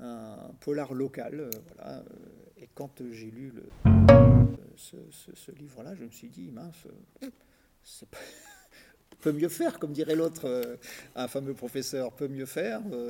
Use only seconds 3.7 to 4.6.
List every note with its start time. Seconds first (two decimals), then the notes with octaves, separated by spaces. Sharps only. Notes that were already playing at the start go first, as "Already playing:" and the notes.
3.85 F#1 F#2 A3
4.09 G#1 B2 A#3 C#4 C#5